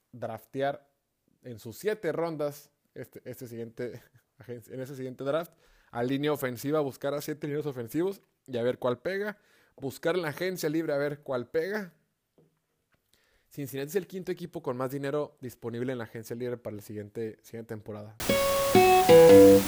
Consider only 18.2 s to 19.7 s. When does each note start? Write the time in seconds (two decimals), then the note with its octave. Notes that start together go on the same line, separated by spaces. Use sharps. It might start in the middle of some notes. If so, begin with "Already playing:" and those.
18.29 C#5
18.75 F#4
19.09 E3
19.29 G2